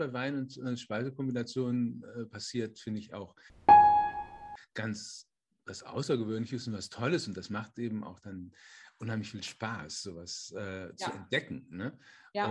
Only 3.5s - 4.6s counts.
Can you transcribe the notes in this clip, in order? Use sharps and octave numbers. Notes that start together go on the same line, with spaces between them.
G#5